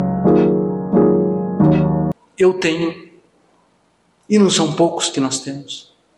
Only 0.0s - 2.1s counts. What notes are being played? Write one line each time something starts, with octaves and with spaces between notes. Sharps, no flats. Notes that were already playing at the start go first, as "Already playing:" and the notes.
Already playing: C#2 F#3
D#3 F#3 A#3 F4 G#4
D#3 F#3 A#3 F4 G#4
D#2 D#3 F#3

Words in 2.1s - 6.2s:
eu tenho, e não são poucos que nós temos.